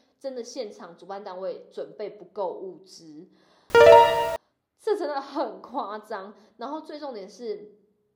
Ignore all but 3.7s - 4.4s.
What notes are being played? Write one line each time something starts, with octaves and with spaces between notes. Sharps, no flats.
A#4
D5
E5
A#5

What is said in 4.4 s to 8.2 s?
这真的很夸张。然后最重点是，